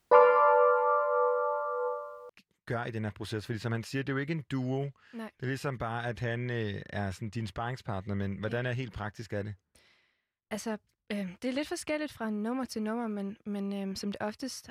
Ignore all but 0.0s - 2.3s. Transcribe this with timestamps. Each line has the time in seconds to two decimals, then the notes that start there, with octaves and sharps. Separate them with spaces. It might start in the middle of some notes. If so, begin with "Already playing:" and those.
0.11 B4 D5 A5 C6 D6 F6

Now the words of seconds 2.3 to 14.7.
gør i den her proces? Fordi som han siger, det er jo ikke en duo. Nej. Det er ligesom bare, at han øh, er sådan din sparringspartner, men hvordan er helt praktisk er det? Altså, øh, det er lidt forskelligt fra nummer til nummer, men, men øh, som det oftest